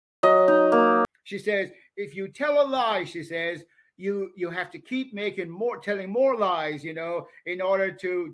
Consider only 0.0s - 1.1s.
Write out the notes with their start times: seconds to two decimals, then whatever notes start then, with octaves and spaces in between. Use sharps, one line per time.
0.23 F#3 D#5
0.48 D#4
0.72 A#3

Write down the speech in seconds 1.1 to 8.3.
She says, "If you tell a lie," she says, you you have to keep making more telling more lies you know in order to